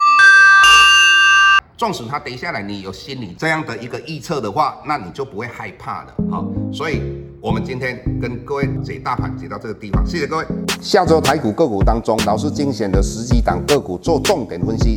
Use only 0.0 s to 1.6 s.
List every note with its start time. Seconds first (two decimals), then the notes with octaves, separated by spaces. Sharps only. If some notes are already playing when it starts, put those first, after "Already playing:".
Already playing: D6
0.19 G6
0.63 D6 F7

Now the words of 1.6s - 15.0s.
纵使它跌下来，你有心理这样的一个预测的话，那你就不会害怕的。好，所以我们今天跟各位解大盘解到这个地方，谢谢各位。下周台股个股当中，老师精选的十几档个股做重点分析。